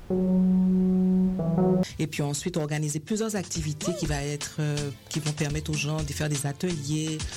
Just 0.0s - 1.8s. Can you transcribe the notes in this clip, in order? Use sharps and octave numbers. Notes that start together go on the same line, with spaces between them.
F#3
E3
F#3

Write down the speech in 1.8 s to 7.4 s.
et puis ensuite organiser plusieurs activités qui va être, euh, qui vont permettre aux gens de faire des ateliers,